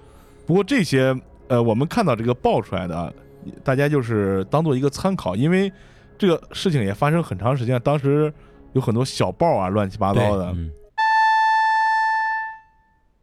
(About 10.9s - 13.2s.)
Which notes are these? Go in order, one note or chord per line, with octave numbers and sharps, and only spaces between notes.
A5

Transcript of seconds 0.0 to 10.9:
不过这些呃，我们看到这个爆出来的，大家就是当做一个参考，因为这个事情也发生很长时间，当时有很多小报啊，乱七八糟的。嗯